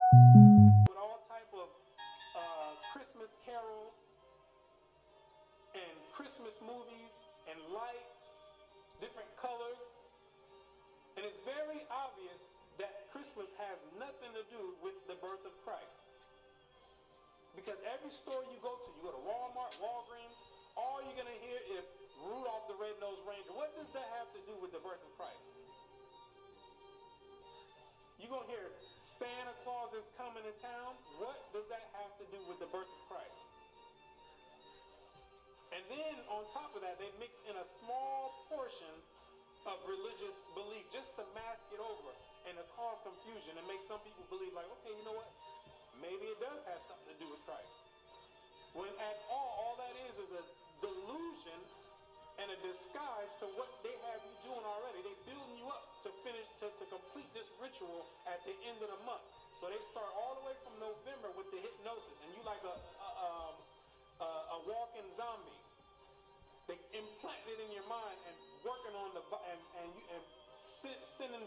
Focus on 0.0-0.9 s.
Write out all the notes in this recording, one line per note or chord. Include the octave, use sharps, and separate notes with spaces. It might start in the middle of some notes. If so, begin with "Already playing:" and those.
Already playing: F#5
B2
G#3
G#2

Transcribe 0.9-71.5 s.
with all type of uh, Christmas carols and Christmas movies and lights, different colors. And it's very obvious that Christmas has nothing to do with the birth of Christ. Because every store you go to, you go to Walmart, Walgreens, all you're going to hear is Rudolph the Red-Nosed Reindeer. What does that have to do with the birth of Christ? You're going to hear Santa Claus is coming to town. What does that have to do with the birth of Christ? And then on top of that, they mix in a small portion of religious belief just to mask it over and to cause confusion and make some people believe like, okay, you know what? Maybe it does have something to do with Christ. When at all, all that is is a delusion and a disguise to what they have you doing already. They building you up to finish, to, to complete this ritual at the end of the month. So they start all the way from November with the hypnosis, and you like a, a, um, a, a walking zombie. They implant it in your mind and working on the and and, you, and sending